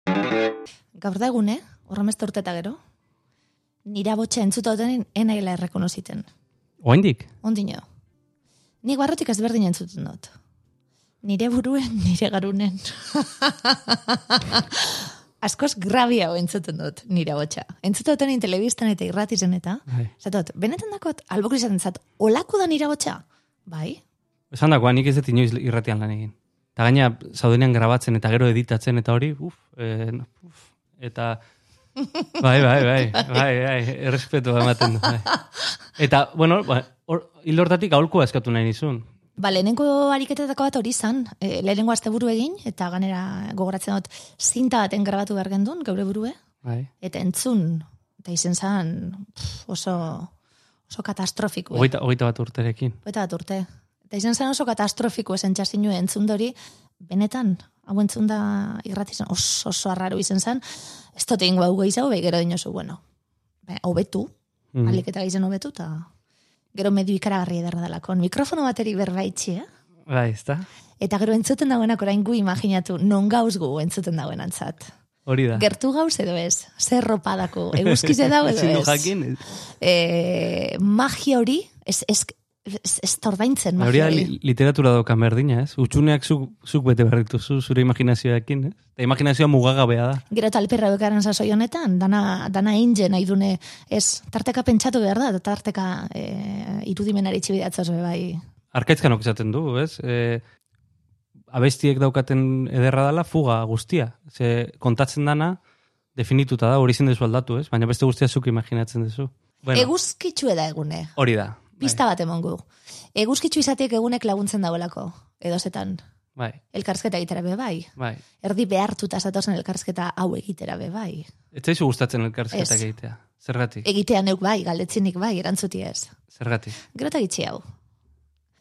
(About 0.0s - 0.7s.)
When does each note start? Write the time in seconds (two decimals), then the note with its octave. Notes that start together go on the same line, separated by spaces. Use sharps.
0.07 F#2
0.15 G2
0.23 B2
0.31 A2